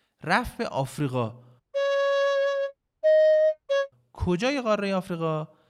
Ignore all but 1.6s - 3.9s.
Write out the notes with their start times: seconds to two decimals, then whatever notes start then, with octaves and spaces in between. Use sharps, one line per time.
1.74 C#5
3.03 D#5
3.69 C#5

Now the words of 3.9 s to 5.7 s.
کجای قاره آفریقا؟